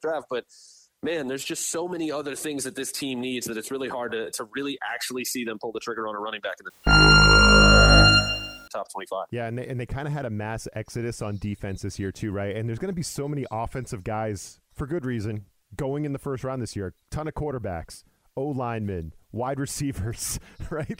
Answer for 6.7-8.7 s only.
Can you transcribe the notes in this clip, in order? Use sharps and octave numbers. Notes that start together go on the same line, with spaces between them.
G#1 F6